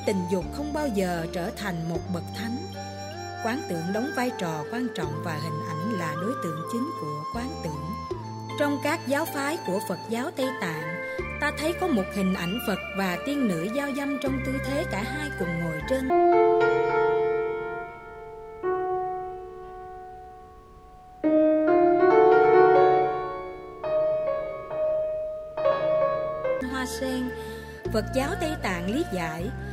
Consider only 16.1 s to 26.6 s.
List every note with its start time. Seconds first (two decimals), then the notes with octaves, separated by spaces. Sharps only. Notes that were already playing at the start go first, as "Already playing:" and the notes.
Already playing: F4
16.32 A4
16.60 A#4
16.89 A4
18.63 F#4
21.24 D#4
21.67 F4
22.00 F#4
22.10 A4
22.31 A#4
22.44 A4
22.53 F#4
22.75 C#5
23.84 D#5
24.27 C#5
24.70 D#5
25.57 D#5
25.65 C#5
25.71 D#5
26.01 C#5
26.44 C5